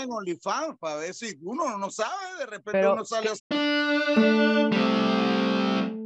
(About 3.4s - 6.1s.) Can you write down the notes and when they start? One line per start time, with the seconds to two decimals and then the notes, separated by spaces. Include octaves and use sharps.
3.51 D4
4.16 A3
4.72 G3 C4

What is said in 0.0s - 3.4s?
en OnlyFans para ver si uno no sabe, de repente Pero, uno sale ¿qué así.